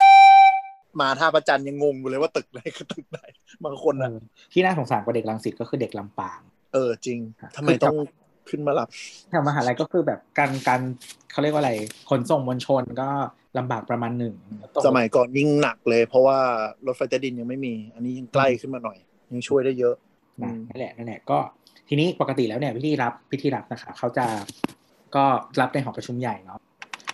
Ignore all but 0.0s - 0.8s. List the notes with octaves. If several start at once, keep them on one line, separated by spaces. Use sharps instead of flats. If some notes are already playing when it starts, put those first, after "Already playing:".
G5